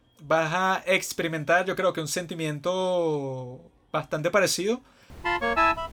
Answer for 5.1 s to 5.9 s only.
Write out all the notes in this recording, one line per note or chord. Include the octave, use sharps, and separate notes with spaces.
F4 A5 B5 C6
A#3 C#5 C#6
E4 E5 G#5 A5 E6
E5 B5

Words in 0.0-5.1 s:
vas a experimentar, yo creo que un sentimiento bastante parecido